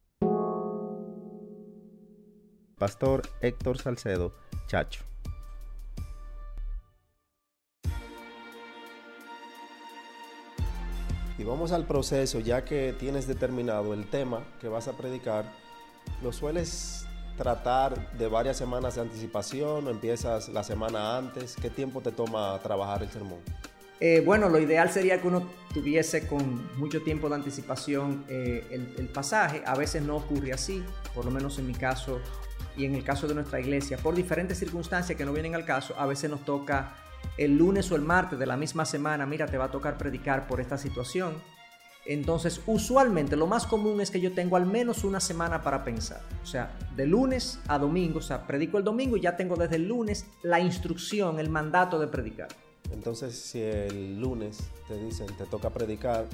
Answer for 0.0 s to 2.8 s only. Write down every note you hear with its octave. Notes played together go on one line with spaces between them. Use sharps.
F3 G#3 A3 F#4 G#4